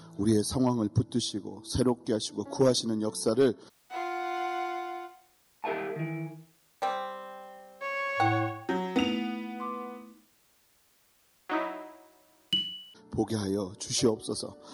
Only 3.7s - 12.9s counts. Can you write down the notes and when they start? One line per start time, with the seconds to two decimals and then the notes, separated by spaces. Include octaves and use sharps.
3.90 F4 F#5
5.64 G4 A#4 E5 F5 A5
5.96 D#3 E3
6.82 G3 C4
7.81 C#5
8.20 A2 F#5 G5
8.69 F#3 G6
8.96 A3 B3 D#4 E4 F7
9.60 C6 D6
11.49 F#3 D#4 E4
12.53 F#7